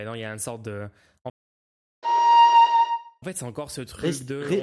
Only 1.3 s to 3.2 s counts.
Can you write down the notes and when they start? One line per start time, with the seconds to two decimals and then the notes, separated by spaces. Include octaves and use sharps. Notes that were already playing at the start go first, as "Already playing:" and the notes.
2.05 A#5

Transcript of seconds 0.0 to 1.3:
Non, il y a une sorte de. En